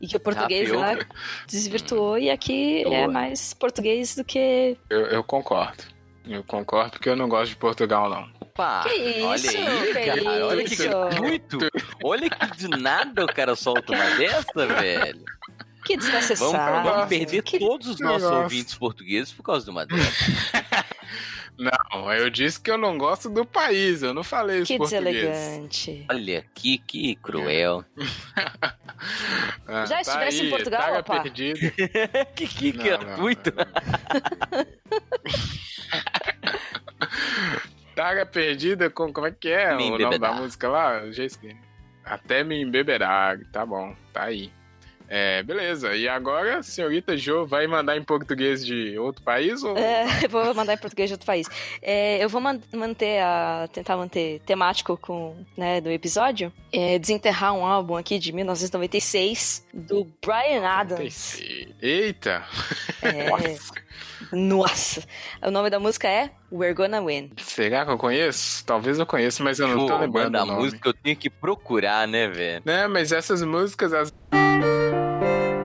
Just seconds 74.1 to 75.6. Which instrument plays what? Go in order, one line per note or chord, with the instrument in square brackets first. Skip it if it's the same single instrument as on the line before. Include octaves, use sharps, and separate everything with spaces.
[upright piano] D3 [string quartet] G4
[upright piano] D4 [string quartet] A#4
[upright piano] F4
[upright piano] G3 [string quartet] C5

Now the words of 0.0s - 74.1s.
E que o português Rafa, eu- lá desvirtuou e aqui Eu- é mais português do que. Eu, eu concordo. Eu concordo porque eu não gosto de Portugal, não. Opa! Que olha isso, aí, que cara. Olha que isso? gratuito. Olha que de nada o cara solta uma dessa, velho. Que Vamos, desnecessário. vamos perder Que- todos os nossos negócio. ouvintes portugueses por causa de uma dessa. Não, eu disse que eu não gosto do país, eu não falei os Que deselegante. Olha aqui, que cruel. Ah, Já estivesse em aí, Portugal, opa? perdido. que que gratuito. Taga perdida com como é que é Me o nome da música lá? Já esqueci. Até me embeberar, tá bom, tá aí. É, beleza. E agora a senhorita Jo vai mandar em português de outro país ou É, eu vou mandar em português de outro país. É, eu vou man- manter a. tentar manter temático com, né, do episódio. É, desenterrar um álbum aqui de 1996 do Brian Adams. Eita! É, nossa! O nome da música é We're Gonna Win. Será que eu conheço? Talvez eu conheça, mas eu não tô Pô, lembrando manda o a nome. música, eu tenho que procurar, né, velho? Né, mas essas músicas às